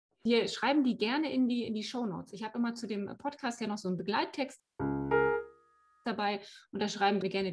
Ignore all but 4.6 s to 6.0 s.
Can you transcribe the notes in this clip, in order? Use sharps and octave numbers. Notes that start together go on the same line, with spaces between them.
C#2
G#4 A#4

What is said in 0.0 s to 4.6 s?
Wir schreiben die gerne in die, in die Show Notes. Ich habe immer zu dem Podcast ja noch so einen Begleittext